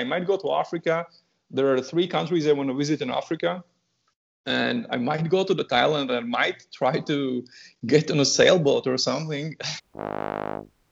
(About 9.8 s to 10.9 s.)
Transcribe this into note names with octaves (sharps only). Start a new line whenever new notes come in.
G#1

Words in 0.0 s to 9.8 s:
I might go to africa. There are three countries i want to visit in africa and I might go to the Thailand and I might try to get on a sailboat or something.